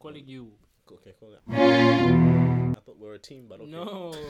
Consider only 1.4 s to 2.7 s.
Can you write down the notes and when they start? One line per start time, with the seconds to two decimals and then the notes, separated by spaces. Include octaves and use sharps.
1.52 A#2 C#4 F4
2.03 E2 B2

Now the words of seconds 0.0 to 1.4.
Calling you. Okay, calling.